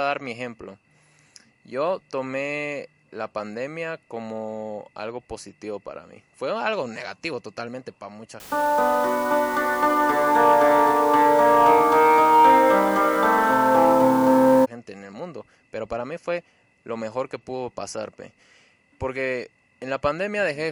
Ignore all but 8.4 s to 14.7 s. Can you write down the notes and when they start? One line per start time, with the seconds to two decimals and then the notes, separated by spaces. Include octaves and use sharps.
8.52 D4
8.78 B3
9.04 F#4
9.31 D4
9.56 D4
9.82 D4
10.09 D3
10.35 A#3
10.61 D3
10.87 D3
11.14 D3
11.39 A#3
11.66 D#3
11.92 D#3
12.18 D#3
12.44 C4
12.70 G3
12.96 G3
13.23 A3
13.49 C3
13.74 E3
14.00 C3
14.27 C3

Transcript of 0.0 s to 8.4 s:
a dar mi ejemplo. Yo tomé la pandemia como algo positivo para mí. Fue algo negativo totalmente para mucha